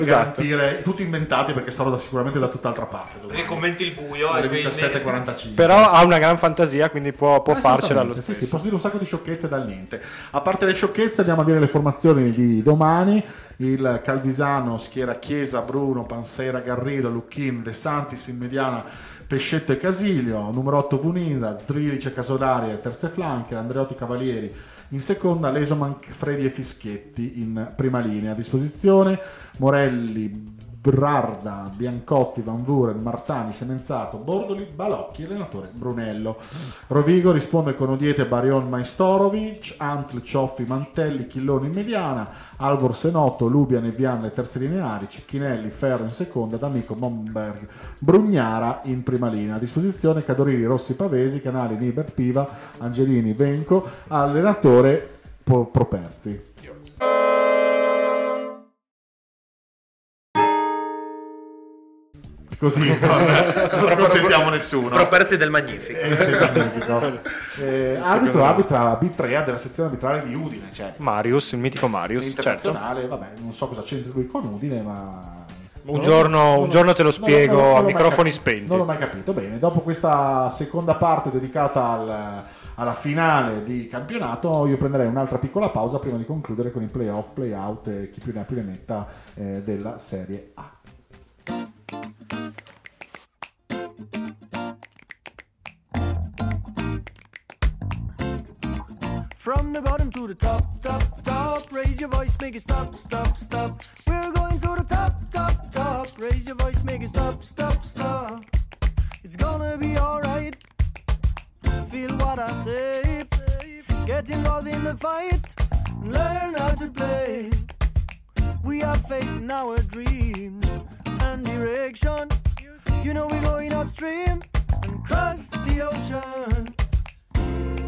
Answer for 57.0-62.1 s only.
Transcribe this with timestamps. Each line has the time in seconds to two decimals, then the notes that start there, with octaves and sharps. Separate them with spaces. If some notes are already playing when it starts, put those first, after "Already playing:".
57.02 G#3 A3 C4 D5 D#5
60.35 D#4 G#4 A4